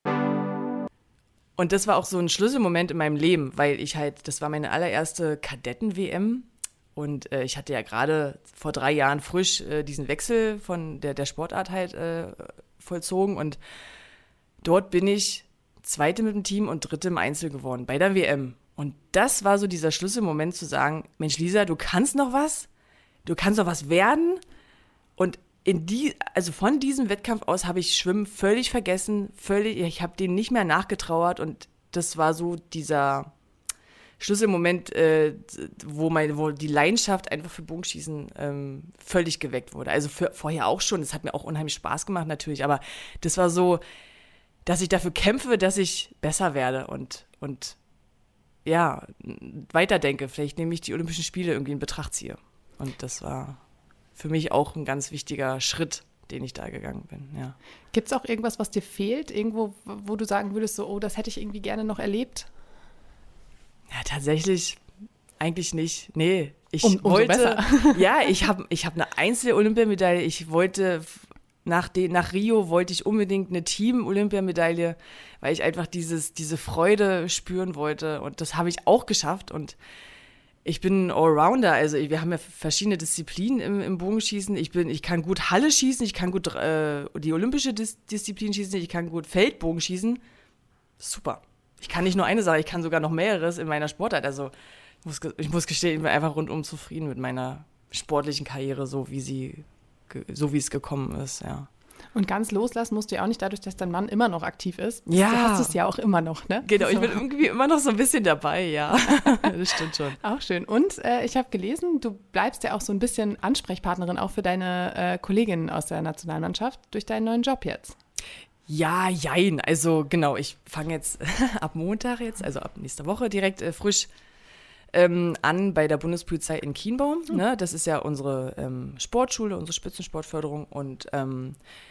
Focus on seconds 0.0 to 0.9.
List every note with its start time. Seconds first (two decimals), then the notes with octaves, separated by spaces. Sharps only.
0.05 D3 G3 B3 D4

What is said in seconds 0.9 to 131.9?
und das war auch so ein Schlüsselmoment in meinem Leben, weil ich halt, das war meine allererste Kadetten-WM. Und äh, ich hatte ja gerade vor drei Jahren frisch äh, diesen Wechsel von der, der Sportart halt äh, vollzogen. Und dort bin ich Zweite mit dem Team und Dritte im Einzel geworden, bei der WM. Und das war so dieser Schlüsselmoment zu sagen, Mensch Lisa, du kannst noch was, du kannst noch was werden. Und in die, also von diesem Wettkampf aus habe ich Schwimmen völlig vergessen, völlig, ich habe den nicht mehr nachgetrauert und das war so dieser Schlüsselmoment, äh, wo, mein, wo die Leidenschaft einfach für Bogenschießen ähm, völlig geweckt wurde. Also für, vorher auch schon, das hat mir auch unheimlich Spaß gemacht natürlich, aber das war so, dass ich dafür kämpfe, dass ich besser werde und, und ja, weiterdenke. Vielleicht nehme ich die Olympischen Spiele irgendwie in Betracht ziehe. Und das war für mich auch ein ganz wichtiger Schritt, den ich da gegangen bin. Ja. Gibt es auch irgendwas, was dir fehlt? Irgendwo, wo du sagen würdest, so, oh, das hätte ich irgendwie gerne noch erlebt? Ja, tatsächlich eigentlich nicht. Nee, ich um, wollte. ja, ich habe ich hab eine Einzel-Olympiamedaille. Ich wollte nach, de, nach Rio wollte ich unbedingt eine Team-Olympiamedaille, weil ich einfach dieses, diese Freude spüren wollte. Und das habe ich auch geschafft. Und ich bin Allrounder, also wir haben ja verschiedene Disziplinen im, im Bogenschießen. Ich bin, ich kann gut Halle schießen, ich kann gut äh, die olympische Dis Disziplin schießen, ich kann gut Feldbogen schießen. Super ich kann nicht nur eine Sache, ich kann sogar noch mehreres in meiner Sportart. Also ich muss, ich muss gestehen, ich bin einfach rundum zufrieden mit meiner sportlichen Karriere, so wie sie, so wie es gekommen ist, ja. Und ganz loslassen musst du ja auch nicht dadurch, dass dein Mann immer noch aktiv ist. Ja. Du hast es ja auch immer noch, ne? Genau, so. ich bin irgendwie immer noch so ein bisschen dabei, ja. das stimmt schon. Auch schön. Und äh, ich habe gelesen, du bleibst ja auch so ein bisschen Ansprechpartnerin auch für deine äh, Kolleginnen aus der Nationalmannschaft durch deinen neuen Job jetzt. Ja, jein. Also genau, ich fange jetzt ab Montag jetzt, also ab nächster Woche direkt äh, frisch ähm, an bei der Bundespolizei in Kienbaum. Mhm. Ne? Das ist ja unsere ähm, Sportschule, unsere Spitzensportförderung. Und ähm,